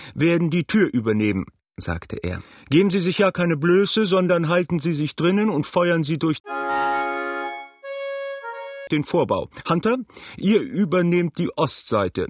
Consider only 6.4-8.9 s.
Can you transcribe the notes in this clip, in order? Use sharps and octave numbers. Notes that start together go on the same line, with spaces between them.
C#4 F4 G#4 G#5
A#5
C#6
C#5
A#4
C#5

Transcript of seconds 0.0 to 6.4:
werden die Tür übernehmen, sagte er. Geben Sie sich ja keine Blöße, sondern halten Sie sich drinnen und feuern Sie durch